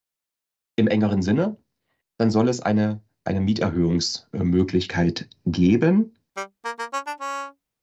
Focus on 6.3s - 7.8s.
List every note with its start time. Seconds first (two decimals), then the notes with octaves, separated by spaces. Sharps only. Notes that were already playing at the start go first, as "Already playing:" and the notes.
6.37 G3
6.65 A#3
6.79 A#3
6.93 C#4
7.07 D4
7.21 C#4